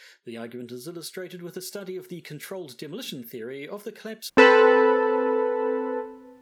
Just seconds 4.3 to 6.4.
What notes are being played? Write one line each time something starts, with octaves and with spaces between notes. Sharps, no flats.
C4 A4 B4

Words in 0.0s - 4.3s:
The argument is illustrated with a study of the controlled demolition theory of the collapse